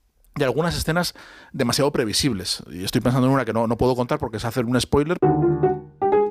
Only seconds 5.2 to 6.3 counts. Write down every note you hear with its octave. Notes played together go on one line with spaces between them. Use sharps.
D#2 D3 F#4
F4
F#4
G4
G#4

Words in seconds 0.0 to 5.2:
y algunas escenas demasiado previsibles. Y estoy pensando en una que no, no puedo contar porque es hacer un spoiler,